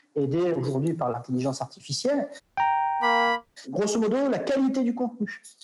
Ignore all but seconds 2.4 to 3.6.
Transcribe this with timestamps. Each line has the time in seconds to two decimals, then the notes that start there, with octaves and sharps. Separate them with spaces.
2.57 G5 A#5
3.02 A#3 B5